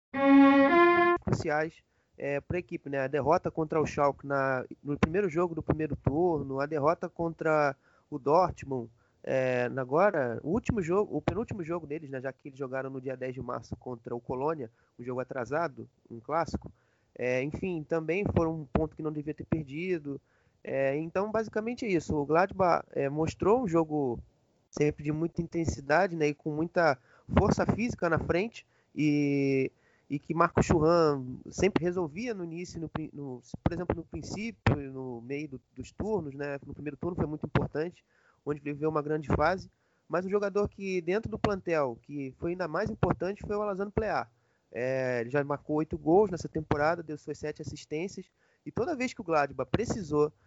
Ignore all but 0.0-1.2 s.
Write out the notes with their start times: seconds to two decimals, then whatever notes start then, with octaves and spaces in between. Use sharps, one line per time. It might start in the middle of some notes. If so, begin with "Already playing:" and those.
0.16 C#4
0.74 F4